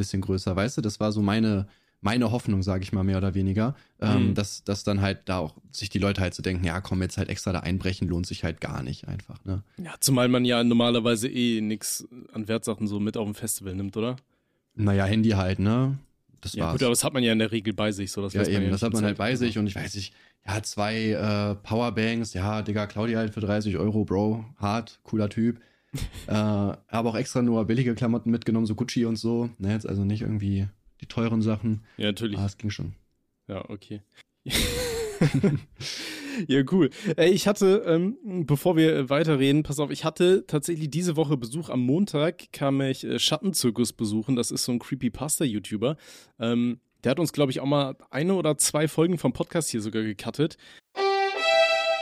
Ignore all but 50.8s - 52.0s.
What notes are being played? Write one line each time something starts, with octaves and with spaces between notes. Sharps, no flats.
G4
E5 G5